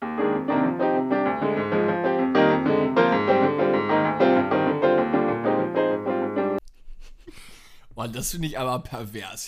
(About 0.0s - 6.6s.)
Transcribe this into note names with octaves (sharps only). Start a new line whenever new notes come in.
D#2
D#3 G#3 D4 G#4
F2
C3 D#3 A#3 D4
F3
C4 D#4 G4
C3
G3 D4 G4
D2
D3 G#3
G#2
F3 G#3
F3
C4 G4
F2
D#3 G3 A#3 D#4
F2
D3 G#3
C3
F3 A#3 F4 C5
G#2
G3 C4 G4
D3
G3 C4 F4
G#2
D#3 A#3 D#4
D2
C3 G3 C4 F4
G2
D#3 G3 C4
D3
G3 C4 F4 C5
D#2
D3 G3 D4 F4
A#2
G#3 C4 D#4 G4
F3
C4 D#4 G#4 C5
G#2
G3 C4 F4
G#2
G3 D4